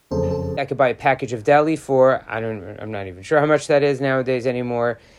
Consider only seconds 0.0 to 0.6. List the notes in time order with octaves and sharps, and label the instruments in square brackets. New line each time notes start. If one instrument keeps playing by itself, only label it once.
[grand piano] F#1 F2 C#3 [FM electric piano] A4 C5
[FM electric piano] A4 C5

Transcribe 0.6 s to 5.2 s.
I could buy a package of deli for, I don't, I'm not even sure how much that is nowadays anymore.